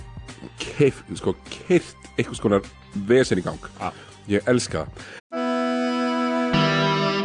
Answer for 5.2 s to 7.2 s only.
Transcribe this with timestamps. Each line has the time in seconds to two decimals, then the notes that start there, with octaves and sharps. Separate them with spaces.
5.33 B3 E4
6.54 D#3 G3